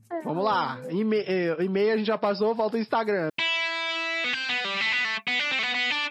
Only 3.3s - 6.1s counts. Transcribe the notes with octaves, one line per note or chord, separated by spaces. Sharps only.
E4
B3
C4
B3
G3
A3
B3
A3
B3
D4
C4
A3
B3
B3
D4